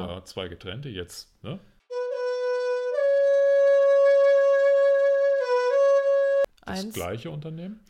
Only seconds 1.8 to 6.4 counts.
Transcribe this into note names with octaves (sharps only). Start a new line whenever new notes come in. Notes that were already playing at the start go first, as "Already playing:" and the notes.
B4
C#5
B4
D5
C#5
B4
C#5
C#5